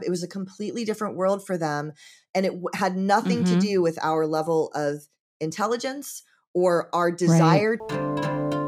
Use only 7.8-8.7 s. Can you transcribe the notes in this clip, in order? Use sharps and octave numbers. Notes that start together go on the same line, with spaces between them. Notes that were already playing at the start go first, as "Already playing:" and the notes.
Already playing: A3
D3 G3 C4 F4
E4
D3 G3 C4 F4
F4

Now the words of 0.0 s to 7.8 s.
It was a completely different world for them. And it had nothing mm-hmm. to do with our level of intelligence or our desire right.